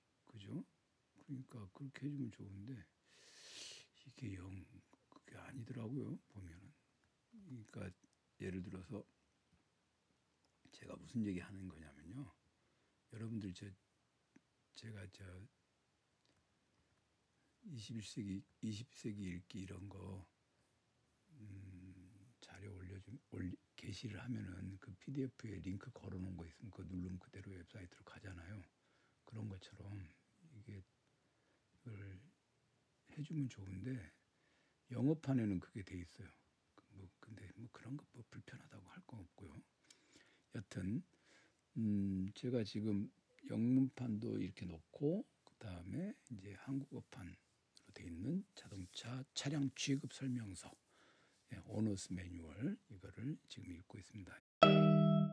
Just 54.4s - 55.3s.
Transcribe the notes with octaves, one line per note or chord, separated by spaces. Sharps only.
D#3 G3 E5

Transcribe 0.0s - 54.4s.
그죠? 그러니까 그렇게 해주면 좋은데 이게 영 그게 아니더라고요. 보면은 그러니까 예를 들어서 제가 무슨 얘기 하는 거냐면요. 여러분들 저 제가 저 21세기 20세기 읽기 이런 거 자료 올려주 올리 게시를 하면은 그 PDF에 링크 걸어놓은 거 있으면 그거 누르면 그대로 웹사이트로 가잖아요. 그런 것처럼 이게 이걸 해주면 좋은데 영어판에는 그게 돼 있어요. 뭐 근데 뭐 그런 거 뭐 불편하다고 할 거 없고요. 여튼 음 제가 지금 영문판도 이렇게 놓고 그 다음에 이제 한국어판으로 돼 있는 자동차 차량 취급 설명서 예, 오너스 매뉴얼 이거를 지금 읽고 있습니다.